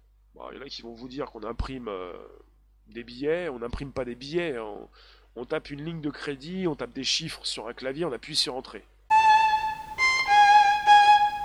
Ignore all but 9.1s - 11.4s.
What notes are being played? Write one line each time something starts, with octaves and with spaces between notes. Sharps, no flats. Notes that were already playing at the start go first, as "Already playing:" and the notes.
Already playing: A5
C6
G#5
G#5